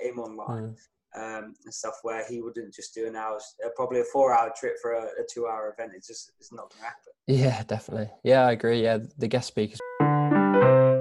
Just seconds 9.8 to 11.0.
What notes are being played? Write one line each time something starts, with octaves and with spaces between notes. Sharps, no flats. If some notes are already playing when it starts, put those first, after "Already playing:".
Already playing: B4
D3
G3 D4
B4
C3 C5